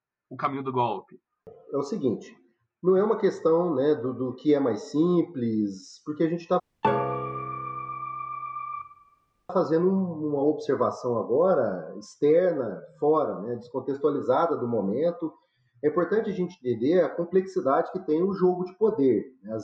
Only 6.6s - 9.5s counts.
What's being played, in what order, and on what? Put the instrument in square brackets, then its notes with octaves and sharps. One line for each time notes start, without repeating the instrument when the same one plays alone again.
[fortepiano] C2 F#6 [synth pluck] G#4 B4 F5 [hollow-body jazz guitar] C#5 A5 [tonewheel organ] D6